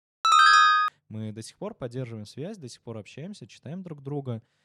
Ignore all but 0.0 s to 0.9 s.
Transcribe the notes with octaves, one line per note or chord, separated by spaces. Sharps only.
E6
D#6
G6
G#6
D#6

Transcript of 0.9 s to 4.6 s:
мы до сих пор поддерживаем связь, до сих пор общаемся, читаем друг друга.